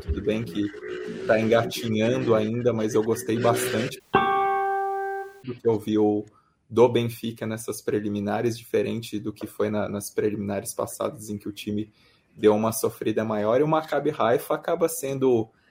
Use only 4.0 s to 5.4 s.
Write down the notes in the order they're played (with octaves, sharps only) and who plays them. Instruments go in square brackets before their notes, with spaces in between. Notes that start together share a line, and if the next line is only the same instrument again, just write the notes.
[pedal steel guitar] G4 C#6 D6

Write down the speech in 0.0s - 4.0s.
Tudo bem que está engatinhando ainda, mas eu gostei bastante